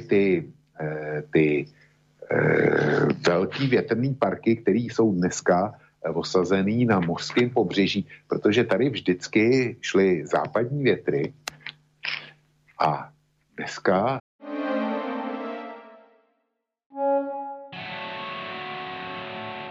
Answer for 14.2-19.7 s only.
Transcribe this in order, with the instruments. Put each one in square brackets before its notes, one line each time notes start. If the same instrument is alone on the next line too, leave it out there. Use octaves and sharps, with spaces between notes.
[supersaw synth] A3 C#4 D4 C5 D#5 G5
A#3 C4 A4
A#3 E5
[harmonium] C#4
[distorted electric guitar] F#3 A3